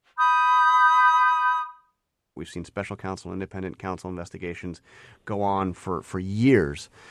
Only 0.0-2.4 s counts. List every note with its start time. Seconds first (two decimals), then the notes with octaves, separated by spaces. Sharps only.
0.18 B5 D#6 G6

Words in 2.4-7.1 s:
We've seen special counsel, independent counsel investigations go on for for years.